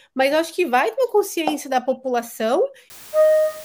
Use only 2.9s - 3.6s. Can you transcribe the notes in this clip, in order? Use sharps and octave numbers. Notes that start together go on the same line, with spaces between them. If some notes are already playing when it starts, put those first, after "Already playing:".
D#5